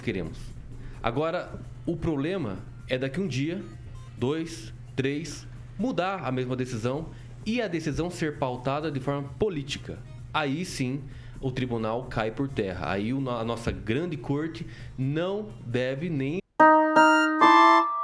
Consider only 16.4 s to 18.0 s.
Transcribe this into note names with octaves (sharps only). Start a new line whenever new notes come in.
D#4
D#4 F6
E4 E5 A5 C6 D6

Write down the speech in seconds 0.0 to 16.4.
queremos. Agora, o problema é daqui um dia, dois, três, mudar a mesma decisão e a decisão ser pautada de forma política. Aí sim o tribunal cai por terra. Aí a nossa grande corte não deve nem